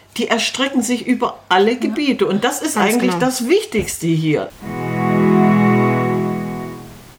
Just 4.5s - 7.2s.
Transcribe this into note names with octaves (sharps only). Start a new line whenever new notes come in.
B2 E3 G#3 F#4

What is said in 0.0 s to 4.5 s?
die erstrecken sich über alle Gebiete. Und das ist Ganz eigentlich genau. das Wichtigste hier.